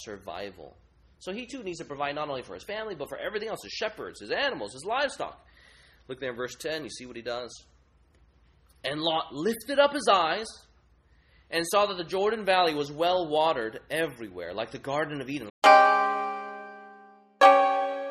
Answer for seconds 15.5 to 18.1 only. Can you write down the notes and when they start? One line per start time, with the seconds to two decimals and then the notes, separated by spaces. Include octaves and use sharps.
15.64 G#3 C#4 G4
17.41 C#4 G4 C#5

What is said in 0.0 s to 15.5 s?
survival. So he too needs to provide not only for his family, but for everything else his shepherds, his animals, his livestock. Look there in verse 10, you see what he does. And Lot lifted up his eyes and saw that the Jordan Valley was well watered everywhere, like the Garden of Eden,